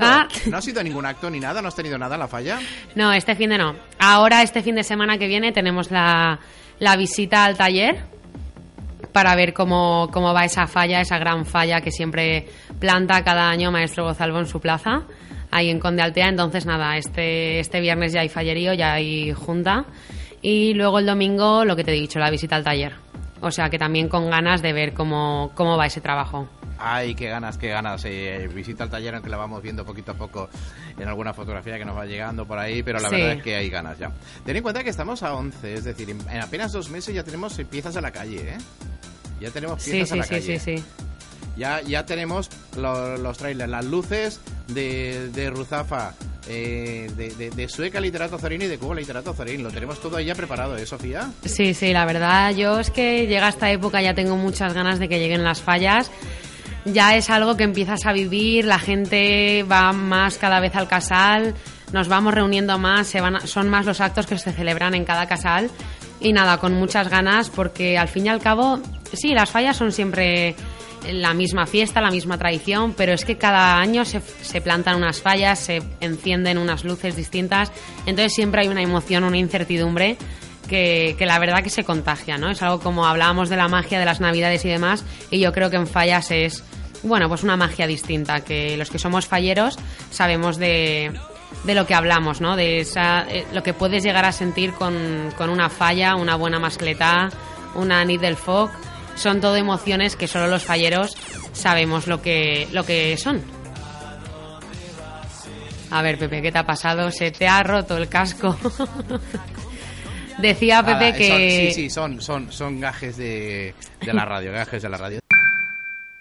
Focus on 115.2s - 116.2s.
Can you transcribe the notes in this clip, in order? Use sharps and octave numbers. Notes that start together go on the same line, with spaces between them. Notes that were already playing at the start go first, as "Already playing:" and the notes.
G6 D7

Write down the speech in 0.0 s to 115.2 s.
Ah. ¿No ha sido ningún acto ni nada? ¿No has tenido nada en la falla? No, este fin de no. Ahora, este fin de semana que viene, tenemos la, la visita al taller para ver cómo, cómo va esa falla, esa gran falla que siempre planta cada año Maestro Gozalvo en su plaza, ahí en Conde Altea. Entonces, nada, este, este viernes ya hay fallerío, ya hay junta. Y luego el domingo, lo que te he dicho, la visita al taller. O sea que también con ganas de ver cómo, cómo va ese trabajo. Ay, qué ganas, qué ganas. Eh, visita al taller, aunque la vamos viendo poquito a poco en alguna fotografía que nos va llegando por ahí, pero la Sí. verdad es que hay ganas ya. Ten en cuenta que estamos a 11, es decir, en, en apenas dos meses ya tenemos piezas a la calle, ¿eh? Ya tenemos Sí, piezas a sí, la sí, calle. sí, sí. Ya, ya tenemos lo- los trailers, las luces de, de Ruzafa, eh, de, Sueca Literato Zorín y de Cuba Literato Zorín. Lo tenemos todo ahí ya preparado, ¿eh, Sofía? Sí, sí, la verdad, yo es que llega esta época, ya tengo muchas ganas de que lleguen las fallas. Ya es algo que empiezas a vivir, la gente va más cada vez al casal, nos vamos reuniendo más, son más los actos que se celebran en cada casal. Y nada, con muchas ganas, porque al fin y al cabo, sí, las fallas son siempre la misma fiesta, la misma tradición, pero es que cada año se, se plantan unas fallas, se encienden unas luces distintas, entonces siempre hay una emoción, una incertidumbre que, que la verdad que se contagia, ¿no? Es algo como hablábamos de la magia de las navidades y demás, y yo creo que en fallas es, bueno, pues una magia distinta, que los que somos falleros sabemos de, de lo que hablamos, ¿no? De esa, eh, lo que puedes llegar a sentir con, con una falla, una buena mascletá, una nit del foc, son todo emociones que solo los falleros sabemos lo que, lo que son. A ver, Pepe, ¿qué te ha pasado? Se te ha roto el casco. Decía Pepe Nada, que... son- sí, sí, son, son, son gajes de, de la radio, gajes de la radio.